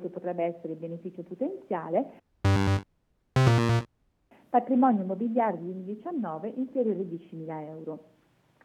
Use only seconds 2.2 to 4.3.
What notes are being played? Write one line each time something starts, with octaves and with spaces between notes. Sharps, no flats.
G2
C3
A#2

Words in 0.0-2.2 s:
che potrebbe essere il beneficio potenziale,